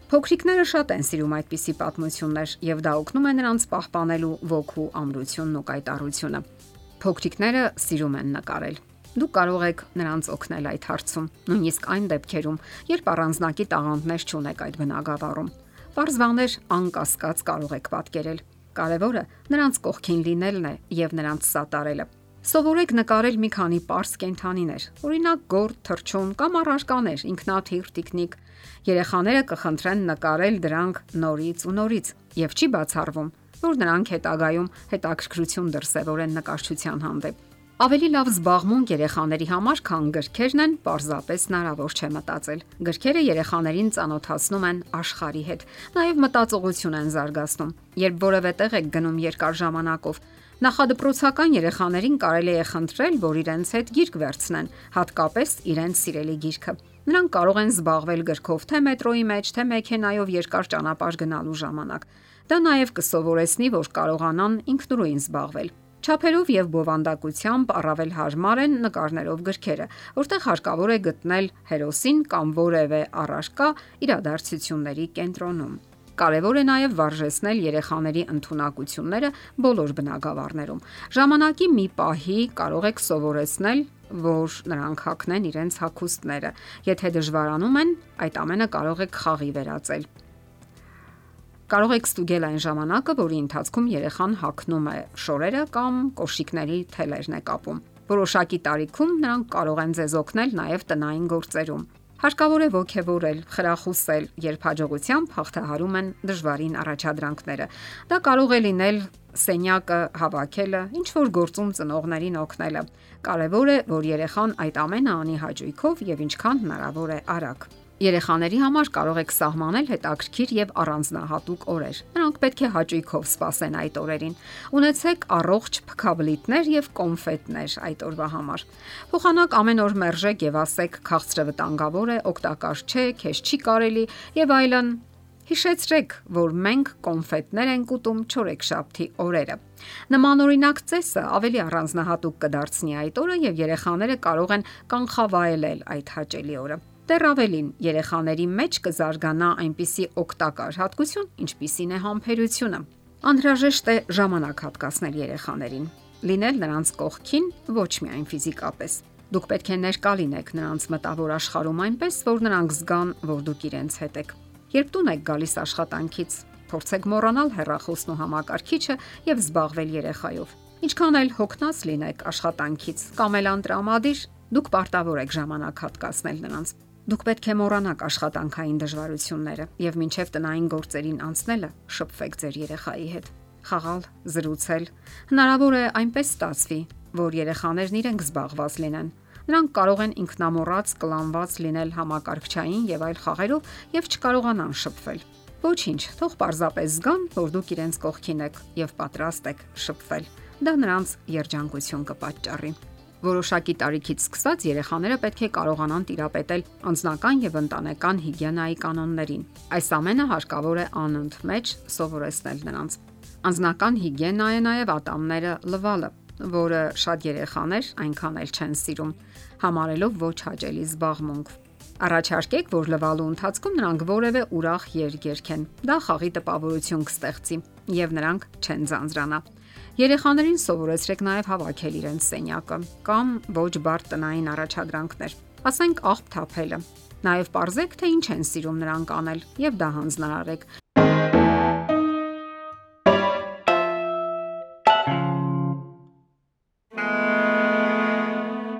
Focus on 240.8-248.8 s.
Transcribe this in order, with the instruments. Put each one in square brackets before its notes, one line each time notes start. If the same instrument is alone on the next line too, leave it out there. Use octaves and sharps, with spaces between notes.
[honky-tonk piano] D#3 G#3 C4
E2 E3 A3
D#4
G3 C#5 D5 B5 F7
[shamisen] F3 [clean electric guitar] E5
[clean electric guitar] E5 F#5 [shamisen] A5
[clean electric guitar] C#3 F3
[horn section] F3 G#3 [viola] A3 B3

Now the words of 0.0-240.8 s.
Փոքրիկները շատ են սիրում այդպիսի պատմություններ եւ դա օգնում է նրանց պահպանելու ոգու ամրությունն ու կայտառությունը։ Փոքրիկները սիրում են նկարել։ Դուք կարող եք նրանց օգնել այդ հարցում, նույնիսկ այն դեպքերում, երբ առանձնակի տաղանդներ չունեք այդ բնակավարում։ Պարզվաներ անկասկած կարող եք պատկերել Կարևորը նրանց կողքին լինելն է եւ նրանց սատարելը։ Սովորեք նկարել մի քանի པարս կենթանիներ, օրինակ գորգ, թռչուն կամ առարկաներ, ինքնաթիռ, տիկնիկ։ Երեխաները կխնդրեն նկարել դրանք նորից ու նորից եւ չի բացառվում, որ նրանք հետագայում հետաքրքրություն դրսեւորեն նկարչության հանդեպ։ Ավելի լավ զբաղմունք երեխաների համար, քան գրքերն են, պարզապես հնարավոր չէ մտածել։ Գրքերը երեխաներին ծանոթացնում են աշխարհի հետ, նաև մտածողություն են զարգացնում։ Երբ որևէ տեղ եք գնում երկար ժամանակով, նախադպրոցական երեխաներին կարելի է խնդրել, որ իրենց հետ գիրք վերցնեն, հատկապես իրենց սիրելի գիրքը։ Նրանք կարող են զբաղվել գրքով թե մետրոյի մեջ, թե մեքենայով երկար ճանապարհ գնալու ժամանակ։ Դա նաև կսովորեցնի, որ կարողանան ինքնուրույն զբաղվել։ Չափերով եւ բովանդակությամբ առավել հարմար են նկարներով գրքերը, որտեղ հարկավոր է գտնել հերոսին կամ որևէ առարկա իրադարձությունների կենտրոնում։ Կարևոր է նաև վարժեցնել երեխաների ընտունակությունները բոլոր բնակավարներում։ Ժամանակի մի պահի կարող եք սովորեցնել, որ նրանք հագնեն իրենց հագուստները։ Եթե դժվարանում են, այդ ամենը կարող եք խաղի վերածել Կարող եք ստուգել այն ժամանակը, որի ընթացքում երեխան հագնում է շորերը կամ կոշիկների թելերն է կապում։ Որոշակի տարիքում նրանք կարող են ձեզ օգնել նաև տնային գործերում։ Հարկավոր է ողջևորել, խրախուսել, երբ հաջողությամբ հաղթահարում են դժվարին առաջադրանքները։ Դա կարող է լինել սենյակը հավաքելը, ինչ որ գործում ծնողներին օգնելը։ Կարևոր է, որ երեխան այդ ամենը անի հաճույքով եւ ինչքան հնարավոր է արագ։ Երեխաների համար կարող եք սահմանել հետաքրքիր եւ առանձնահատուկ օրեր։ Նրանք պետք է հաճույքով սպասեն այդ օրերին։ Ունեցեք առողջ փքաբլիթներ եւ կոնֆետներ այդ օրվա համար։ Փոխանակ ամեն օր մերժեք եւ ասեք քաղցրը վտանգավոր է, օգտակար չէ, քեզ չի կարելի եւ այլն։ Հիշեցրեք, որ մենք կոնֆետներ ենք ուտում չորեքշաբթի օրերը։ Նման օրինակ ծեսը ավելի առանձնահատուկ կդարձնի այդ օրը եւ երեխաները կարող են կանխավայելել այդ հաճելի օրը։ Դեռ ավելին, երեխաների մեջ կզարգանա այնպիսի օգտակար հատկություն, ինչպիսին է համբերությունը։ Անհրաժեշտ է ժամանակ հատկացնել երեխաներին, լինել նրանց կողքին ոչ միայն ֆիզիկապես։ Դուք պետք է ներկա լինեք նրանց մտավոր աշխարհում այնպես, որ նրանք զգան, որ դուք իրենց հետ եք։ Երբ տուն եք գալիս աշխատանքից, փորձեք մոռանալ հեռախոսն ու համակարգիչը եւ զբաղվել երեխայով։ Ինչքան էլ հոգնած լինեք աշխատանքից կամ էլ անտրամադիր, դուք պարտավոր եք ժամանակ հատկացնել նրանց։ Դուք պետք է մոռանաք աշխատանքային դժվարությունները եւ մինչեւ տնային գործերին անցնելը շփվեք ձեր երեխայի հետ։ Խաղալ, զրուցել։ Հնարավոր է այնպես ստացվի, որ երեխաներն իրենք զբաղված լինեն։ Նրանք կարող են ինքնամոռաց, կլանված լինել համակարգչային եւ այլ խաղերով եւ չկարողանան շփվել։ Ոչինչ, թող parzapes զգան, որ դուք իրենց կողքին եք եւ պատրաստ եք շփվել։ Դա նրանց երջանկություն կպատճառի։ Որոշակի տարիքից սկսած երեխաները պետք է կարողանան տիրապետել անձնական եւ ընտանեկան հիգիենայի կանոններին։ Այս ամենը հարկավոր է անընդմեջ սովորեցնել նրանց։ Անձնական հիգիենա է նաեւ ատամները լվալը, որը շատ երեխաներ այնքան էլ չեն սիրում, համարելով ոչ հաճելի զբաղմունք։ Առաջարկեք, որ լվալու ընթացքում նրանք որևէ ուրախ երգ երգեն։ Դա խաղի տպավորություն կստեղծի եւ նրանք չեն ձանձրանա։ Երեխաներին սովորեցրեք նաև հավաքել իրենց սենյակը կամ ոչ բարդ տնային առաջադրանքներ։ Ասենք աղբ թափելը։ Նաև parzեք, թե ինչ են սիրում նրանք անել եւ դա հանձնարարեք։